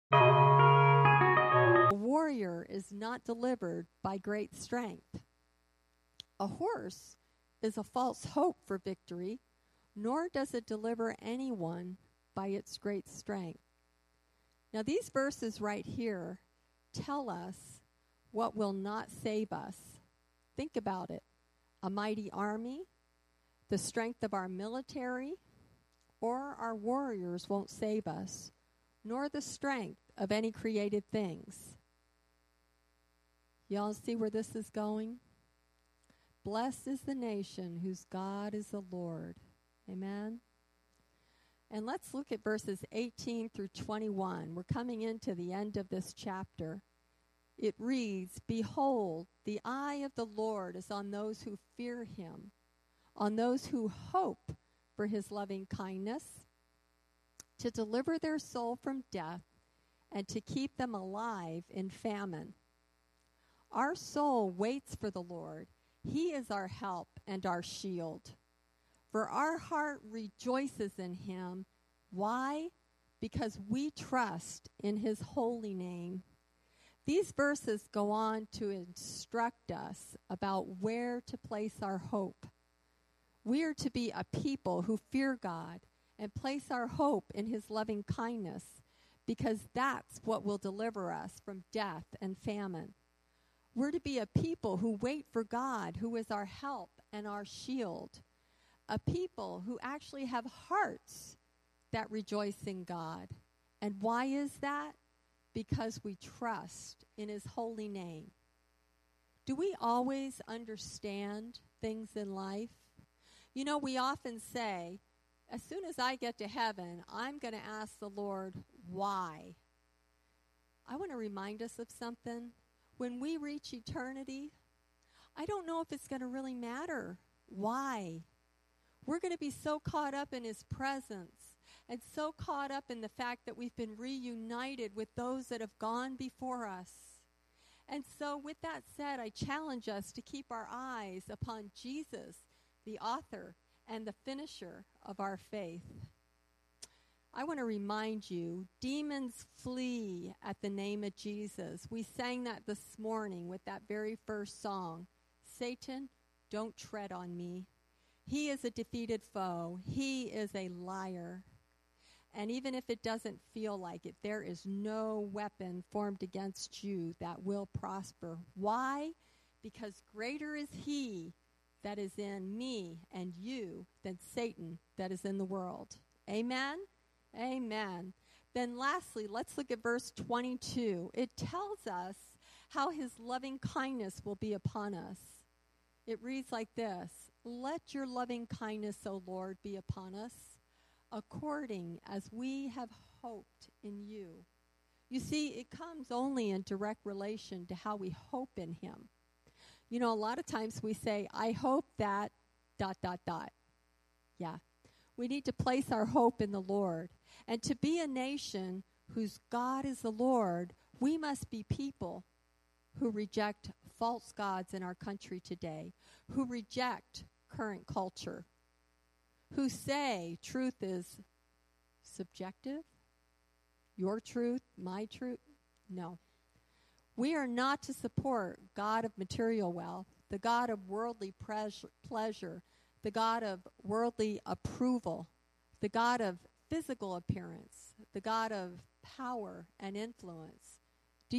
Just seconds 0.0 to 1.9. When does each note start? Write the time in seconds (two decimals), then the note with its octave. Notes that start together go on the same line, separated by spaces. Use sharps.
0.12 C#3 D#5
0.20 B2
0.29 C#3
0.59 A#4
1.05 G#4
1.21 F#4
1.37 D#5
1.52 B2 C#5
1.66 A#2
1.76 D#5